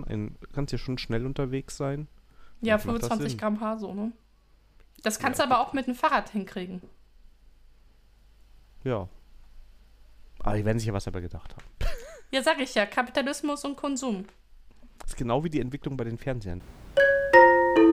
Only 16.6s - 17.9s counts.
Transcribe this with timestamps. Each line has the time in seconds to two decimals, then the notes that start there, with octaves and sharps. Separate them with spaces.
16.97 C#5 G#6
17.33 F4 C5 A#5 A#6
17.76 E4 A4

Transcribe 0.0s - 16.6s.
ein, kannst ja schon schnell unterwegs sein. Ja, 25 km/h so, ne? Das kannst ja, du aber auch mit dem Fahrrad hinkriegen. Ja. Aber die werden sich ja was dabei gedacht haben. Ja, sag ich ja, Kapitalismus und Konsum. Das ist genau wie die Entwicklung bei den Fernsehern,